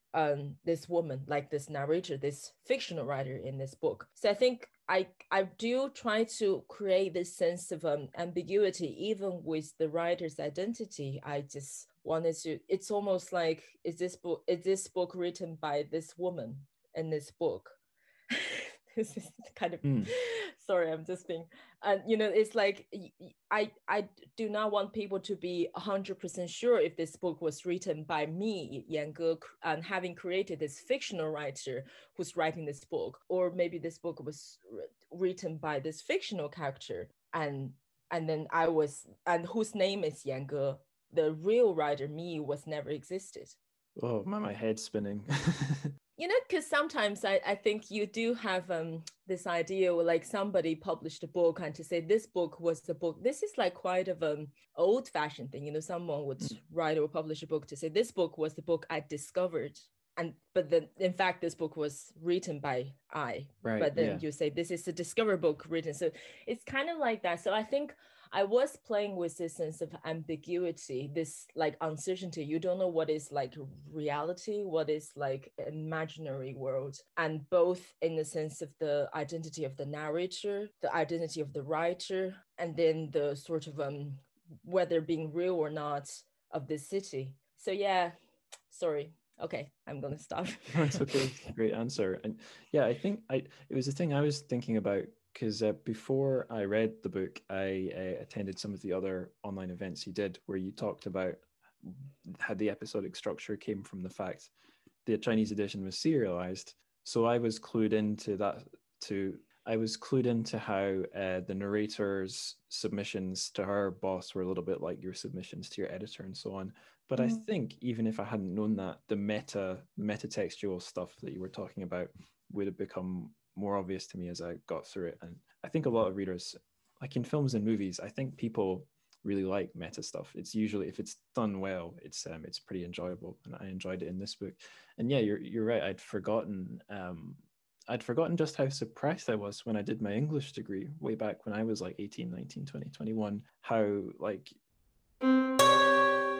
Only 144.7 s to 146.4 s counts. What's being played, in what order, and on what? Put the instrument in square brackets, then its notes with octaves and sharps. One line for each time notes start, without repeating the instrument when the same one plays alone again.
[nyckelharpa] C4
[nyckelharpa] G4 [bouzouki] C#5